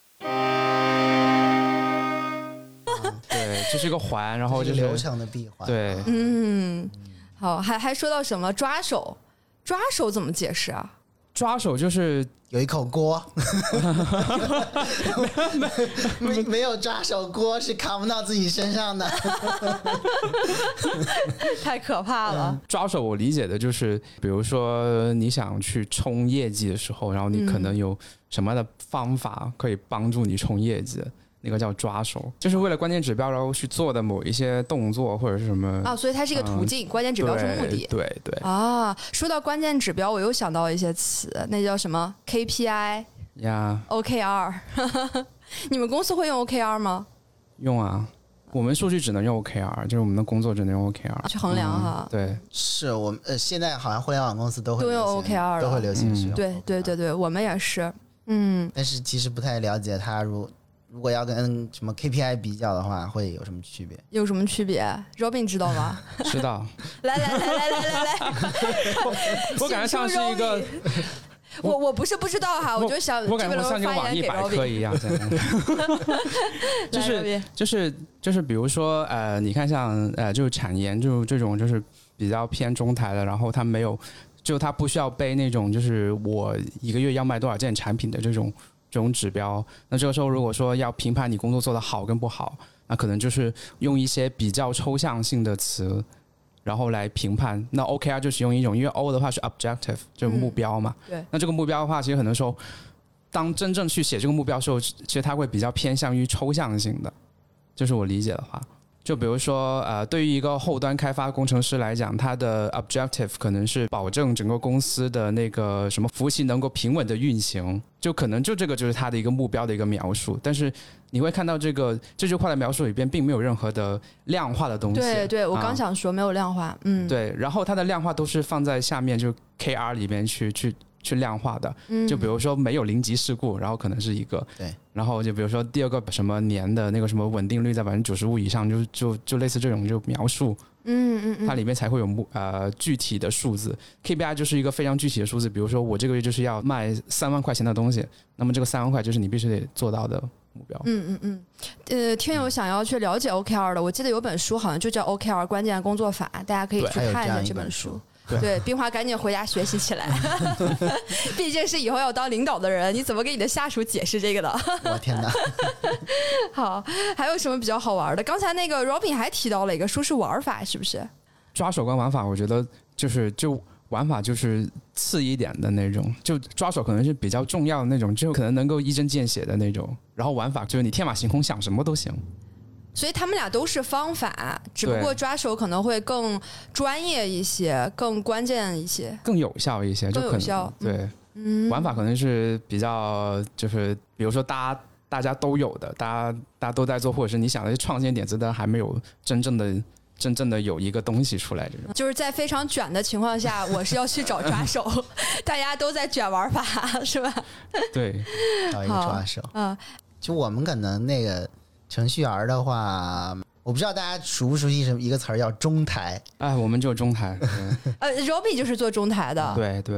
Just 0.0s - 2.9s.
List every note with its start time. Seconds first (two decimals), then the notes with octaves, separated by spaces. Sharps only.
0.25 C3 C4 D#4 G4